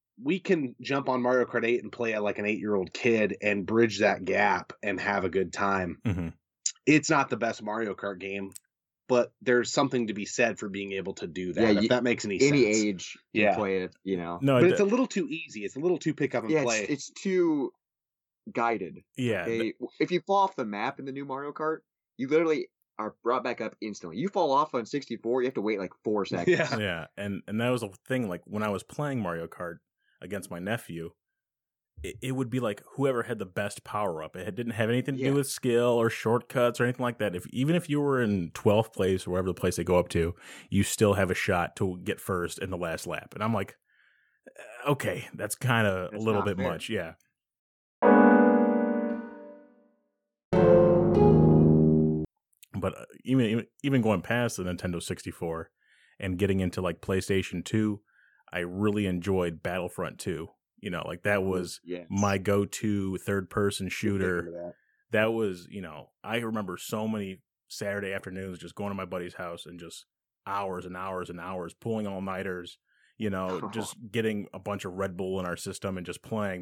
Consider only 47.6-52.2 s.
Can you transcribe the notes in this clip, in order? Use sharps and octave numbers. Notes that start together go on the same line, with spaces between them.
G#3 A#3 B3 D4 B4 C#5
G#1 F3 F#3 A3 C4
D#2 G#4